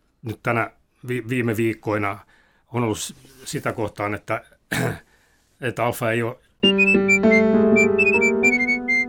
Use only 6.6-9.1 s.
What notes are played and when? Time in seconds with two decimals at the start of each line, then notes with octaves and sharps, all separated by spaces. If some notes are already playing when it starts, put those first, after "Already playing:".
6.63 G3 F7
6.78 D#7
6.86 E7
6.94 G3
7.09 D7
7.23 A3
7.31 C7
7.53 G#3
7.63 A3
7.72 G#3 D7
7.84 A3
7.99 E7
8.05 D#7
8.12 A#3 E7
8.21 D7
8.43 B3 D7
8.52 C#7
8.59 C7
8.67 C#7
8.88 C7